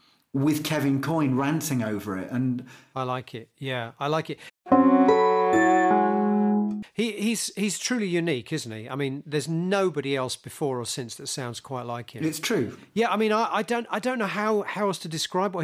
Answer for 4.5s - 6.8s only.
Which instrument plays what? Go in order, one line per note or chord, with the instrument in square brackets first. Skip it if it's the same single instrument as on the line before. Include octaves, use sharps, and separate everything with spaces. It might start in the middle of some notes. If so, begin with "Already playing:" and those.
[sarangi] F#3 [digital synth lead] C4 [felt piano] C#4 F#5
[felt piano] A4 [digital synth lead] B5
[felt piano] E4 [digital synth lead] A6
[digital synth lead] G#3